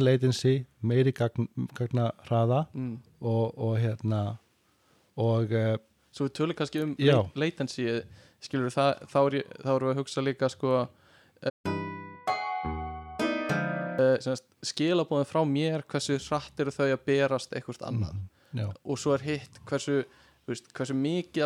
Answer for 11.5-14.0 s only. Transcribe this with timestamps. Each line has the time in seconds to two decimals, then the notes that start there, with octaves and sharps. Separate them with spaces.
11.65 G2 E3 D#4 B4
12.27 G#4 C#5 D#5 E5 F#5 C#6
12.65 D#2
13.19 A3 B3 D#4 E4 D5
13.49 D3 F3 G#3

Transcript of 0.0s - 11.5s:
latency, meiri gagn, gagna hraða mm. og, og hérna og uh, svo við tölum kannski um Já. la- latency skilur það, þá, er erum við að hugsa líka sko uh,